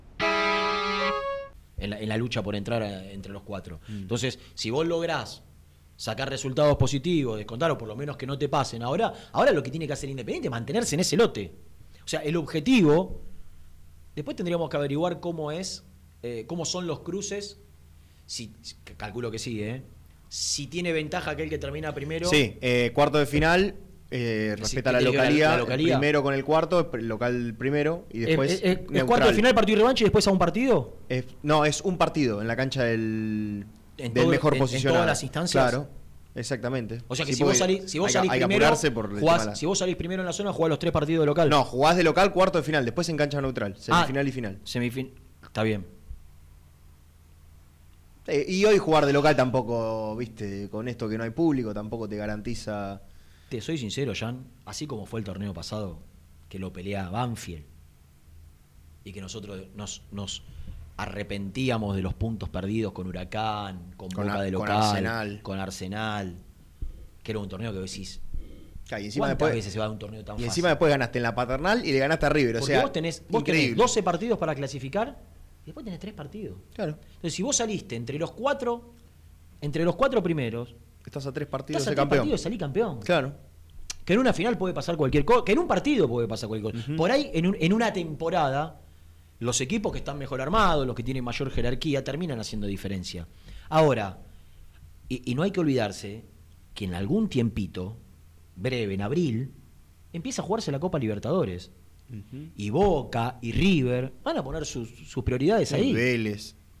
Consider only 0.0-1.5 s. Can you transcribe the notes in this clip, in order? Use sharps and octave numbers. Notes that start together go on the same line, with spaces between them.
G3 E4 G#4
C#5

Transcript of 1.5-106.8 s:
en la, en la lucha por entrar a- entre los cuatro. Mm. Entonces, si vos lográs sacar resultados positivos, descontar o por lo menos que no te pasen ahora, ahora lo que tiene que hacer Independiente es mantenerse en ese lote. O sea, el objetivo. Después tendríamos que averiguar cómo es, eh, cómo son los cruces. Si, calculo que sí, ¿eh? Si tiene ventaja aquel que termina primero. Sí, eh, cuarto de final, eh, respeta la localidad. primero con el cuarto, local primero y ¿Es- después es, es- es neutral. cuarto de final, partido y revancha y después a un partido? Es- no, es un partido en la cancha del, En del todo- mejor en- en todas las instancias. Claro, exactamente. O sea que Sí, si, vos salís, si vos hay, salís hay que primero, apurarse por el jugás- tema de la- si vos salís primero en la zona, jugás los tres partidos de local. No, jugás de local, cuarto de final, después en cancha neutral, semifinal Ah, y final. Semifin está bien. Eh, y hoy jugar de local tampoco, viste, con esto que no hay público, tampoco te garantiza. Te soy sincero, Jan, así como fue el torneo pasado, que lo pelea Banfield, y que nosotros nos, nos arrepentíamos de los puntos perdidos con Huracán, con, Con Boca de con local, Arsenal. con Arsenal. que era un torneo que decís. Claro, y encima ¿Cuántas después, veces se va a un torneo tan y fácil? encima después ganaste en la paternal y le ganaste a River. O Porque sea, vos tenés, vos tenés increíble. 12 partidos para clasificar y después tenés 3 partidos. Claro. Entonces, si vos saliste entre los cuatro, entre los cuatro primeros, Estás a tres partidos estás a de campeón. partidos de salir campeón. Claro. Que en una final puede pasar cualquier cosa, que en un partido puede pasar cualquier cosa. Por ahí, en, un- en una temporada, los equipos que están mejor armados, los que tienen mayor jerarquía, terminan haciendo diferencia. Ahora, y, y no hay que olvidarse que en algún tiempito, breve, en abril, empieza a jugarse la Copa Libertadores. Y Boca y River van a poner sus, sus prioridades ahí. Vélez.